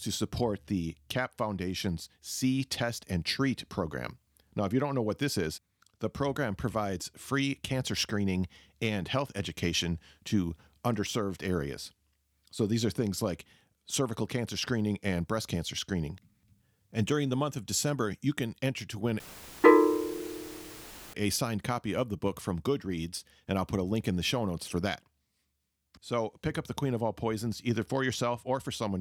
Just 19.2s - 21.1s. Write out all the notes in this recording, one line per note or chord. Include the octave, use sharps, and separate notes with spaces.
D#4 F4 F#4 A4 A#4 D5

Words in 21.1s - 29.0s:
a signed copy of the book from Goodreads, and I'll put a link in the show notes for that. So pick up The Queen of All Poisons either for yourself or for someone